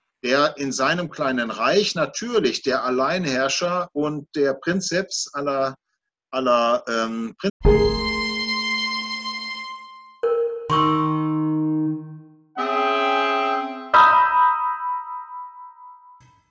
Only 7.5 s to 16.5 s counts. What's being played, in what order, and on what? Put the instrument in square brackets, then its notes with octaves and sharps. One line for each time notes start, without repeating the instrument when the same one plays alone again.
[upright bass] A3 [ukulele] G#4 A#4 [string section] C6
[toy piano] A#4
[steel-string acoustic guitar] D#3 [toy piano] C6 C#6 E6
[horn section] C4 C#4 G#4 E5 G5
[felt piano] A#5 B5 D#6 E6 G6